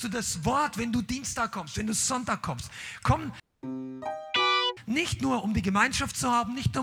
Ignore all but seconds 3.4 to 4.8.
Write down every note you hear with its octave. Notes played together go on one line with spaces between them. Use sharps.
C3
D#5 G5
F#4 B4 G#5 D6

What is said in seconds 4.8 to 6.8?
nicht nur, um die Gemeinschaft zu haben, nicht nur